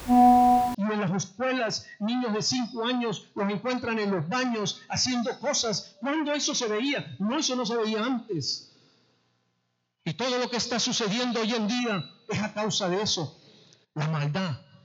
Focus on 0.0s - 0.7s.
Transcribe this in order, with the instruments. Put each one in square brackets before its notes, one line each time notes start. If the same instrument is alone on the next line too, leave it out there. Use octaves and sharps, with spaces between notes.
[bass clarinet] B3